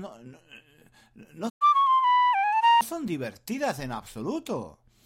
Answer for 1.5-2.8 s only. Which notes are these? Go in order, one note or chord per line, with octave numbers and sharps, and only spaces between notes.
D6
C#6
C6
C6
B5
G5
G#5
A5
A#5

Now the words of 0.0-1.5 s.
no,